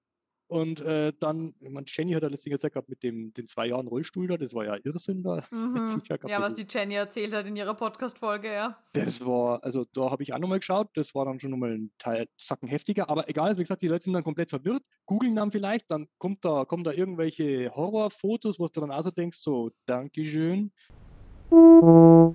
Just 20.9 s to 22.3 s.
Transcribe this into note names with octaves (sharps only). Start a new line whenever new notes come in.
E4
E3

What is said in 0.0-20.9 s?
Und äh, dann, ich meine, Jenny hat ja letztens gesagt gehabt mit dem den zwei Jahren Rollstuhl da, das war ja Irrsinn da. Mhm. ja, was die Jenny erzählt hat in ihrer Podcast-Folge, ja. Das war, also da habe ich auch nochmal geschaut, das war dann schon nochmal ein Teil Sacken heftiger, aber egal, wie gesagt, die Leute sind dann komplett verwirrt, googeln dann vielleicht, dann kommt da, kommen da irgendwelche Horrorfotos, wo du dann also denkst, so, Dankeschön.